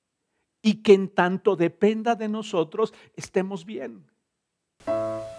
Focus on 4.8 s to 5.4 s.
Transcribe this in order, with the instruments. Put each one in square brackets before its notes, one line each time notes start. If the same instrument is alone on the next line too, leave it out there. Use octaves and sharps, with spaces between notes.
[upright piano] A2 E5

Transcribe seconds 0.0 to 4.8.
Y que en tanto dependa de nosotros estemos bien.